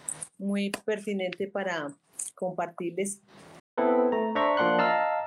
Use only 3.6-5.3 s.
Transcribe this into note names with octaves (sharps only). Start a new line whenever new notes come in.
B3 C4 E4 A4 B4
A3 A#5
D4 C5 E5 A#5 C#6
F3 A#3 D4 F#5 C6 F#6
D#5 F5 A5 A#5 E6 F6